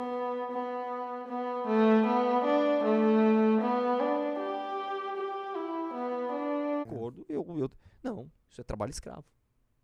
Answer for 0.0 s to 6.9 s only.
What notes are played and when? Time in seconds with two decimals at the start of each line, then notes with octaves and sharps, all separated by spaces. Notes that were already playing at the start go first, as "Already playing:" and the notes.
Already playing: B3
0.52 B3
1.28 B3
1.67 A3
2.06 B3
2.45 D4
2.84 A3
3.62 B3
4.00 D4
4.39 G4
5.17 G4
5.55 E4
5.94 B3
6.33 D4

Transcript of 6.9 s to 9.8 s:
acordo. Eu, eu, não, isso é trabalho escravo.